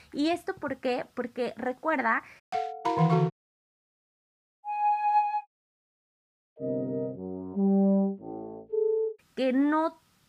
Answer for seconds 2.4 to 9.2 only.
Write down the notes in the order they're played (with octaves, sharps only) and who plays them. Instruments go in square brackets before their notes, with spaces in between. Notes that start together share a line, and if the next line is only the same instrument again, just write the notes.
[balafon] A4 F5 F#5
E4 F#4 A#4 F5 A#5 B5
D#3 E3 F5 F#5
D3 F#4 A4 F5 C#6
[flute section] G#5
[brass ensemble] G1 C3 A#4 D#5
F#2
G3
A1 A2
G#4 A4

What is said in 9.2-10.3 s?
que no